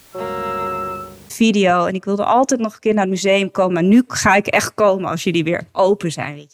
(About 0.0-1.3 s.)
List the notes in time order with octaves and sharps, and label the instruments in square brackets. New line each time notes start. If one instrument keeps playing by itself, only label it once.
[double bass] G1 C#2 [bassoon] F#3 [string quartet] G#3 A#3 [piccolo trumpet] E6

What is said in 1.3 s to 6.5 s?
video en ik wilde altijd nog een keer naar het museum komen, maar nu ga ik echt komen als jullie weer open zijn, weet